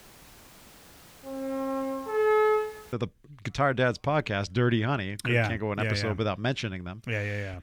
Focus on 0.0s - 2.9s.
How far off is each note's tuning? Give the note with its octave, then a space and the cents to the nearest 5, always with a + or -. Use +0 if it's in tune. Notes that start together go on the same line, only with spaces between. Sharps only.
C4 +45
A4 -45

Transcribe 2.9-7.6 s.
of the Guitar Dads podcast, Dirty Honey. Yeah, can't go an yeah, episode yeah. without mentioning them. Yeah, yeah, yeah.